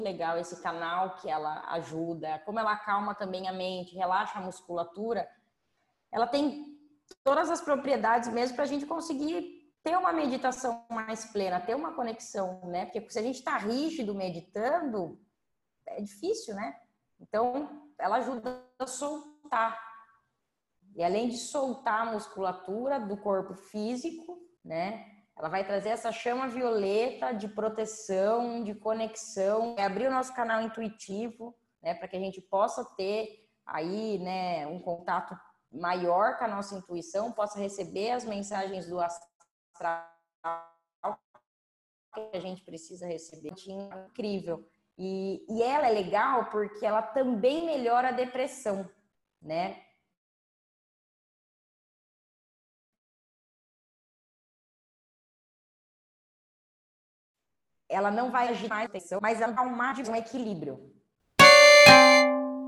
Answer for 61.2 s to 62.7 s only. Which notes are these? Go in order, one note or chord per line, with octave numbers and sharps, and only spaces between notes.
C#5 D5 F#5 C7
C4 G#5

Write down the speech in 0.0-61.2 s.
legal esse canal que ela ajuda. Como ela acalma também a mente, relaxa a musculatura. Ela tem todas as propriedades mesmo para a gente conseguir ter uma meditação mais plena, ter uma conexão, né? Porque se a gente está rígido meditando, é difícil, né? Então, ela ajuda a soltar. E além de soltar a musculatura do corpo físico, né? Ela vai trazer essa chama violeta de proteção, de conexão, é abrir o nosso canal intuitivo, né, para que a gente possa ter aí, né, um contato maior com a nossa intuição, possa receber as mensagens do astral que a gente precisa receber. Incrível. E, e ela é legal porque ela também melhora a depressão, né? Ela não vai agir mais atenção, mas ela dá um mar de um equilíbrio.